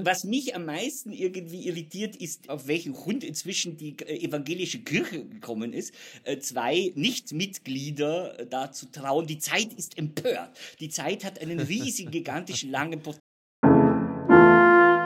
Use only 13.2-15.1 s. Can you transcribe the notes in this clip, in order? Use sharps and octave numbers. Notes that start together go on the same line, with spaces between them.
F2 C#3 E3 A3
E2 E3 A3 E4 F4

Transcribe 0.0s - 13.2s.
Was mich am meisten irgendwie irritiert, ist, auf welchen Grund inzwischen die äh, evangelische Kirche gekommen ist, äh, zwei Nichtmitglieder da zu trauen. Die Zeit ist empört. Die Zeit hat einen riesigen, gigantischen, langen